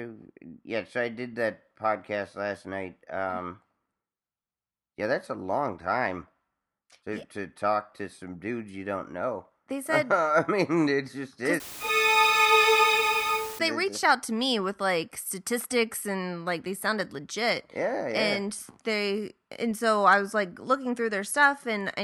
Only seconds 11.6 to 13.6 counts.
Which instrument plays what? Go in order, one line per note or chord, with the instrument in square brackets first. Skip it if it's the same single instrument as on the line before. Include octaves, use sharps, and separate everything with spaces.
[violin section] A4 D#6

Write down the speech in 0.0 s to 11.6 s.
yeah so I did that podcast last night um yeah that's a long time to Yeah. to talk to some dudes you don't know They said I mean it's just because